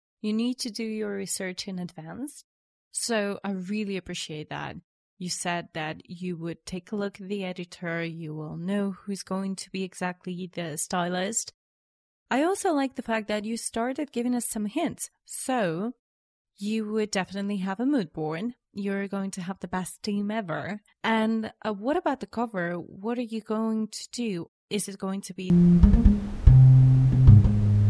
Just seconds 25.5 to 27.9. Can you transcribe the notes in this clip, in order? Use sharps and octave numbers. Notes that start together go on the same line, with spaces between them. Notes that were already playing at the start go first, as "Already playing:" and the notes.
Already playing: F3
G#3
A#3
G#3
C3
C3
G#2
G#2